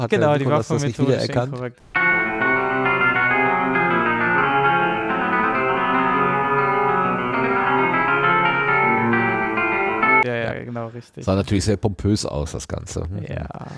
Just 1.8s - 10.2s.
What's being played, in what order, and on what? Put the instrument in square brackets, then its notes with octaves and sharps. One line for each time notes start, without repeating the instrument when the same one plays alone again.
[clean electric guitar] F3 F#4
A2
A2
C3 F#4
G3
C3
F#3 F4
B2 F4
B2 F#4
C3 G#4
F#3
C3
F3 G#4
A#2 E4
A#2 D#4
F3 D4
C#3 C4
C#4
C#3
F3 C#4
A2
A2
F#3 C4
B3
A2
B3
A2 C4
C3 C4
F#3
B3
C3
C4
F#3 B3
C#3
C#3
C#3
G3
C#3
F#3
B2
B2
C3 A#3
A#3
G3
B3
C3 C#4
F3 D#4
C#3 E4
C#3 F4
F3 A4
C#3
A#4
C#3
G3 A4
A#2
A#2
F#3 G4
A2
A2
A2 F4
G3
A2
C3 A4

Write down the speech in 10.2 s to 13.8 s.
Ja, ja, genau, richtig. Sah natürlich sehr pompös aus, das Ganze. Mhm. Ja.